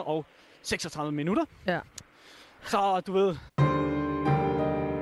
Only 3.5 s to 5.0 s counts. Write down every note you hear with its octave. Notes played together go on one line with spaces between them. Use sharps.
D#2 D3 G3 C5
F1 D#2 D3 G3 A#3 G5
D#5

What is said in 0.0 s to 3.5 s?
og 36 minutter. Ja. Så du ved...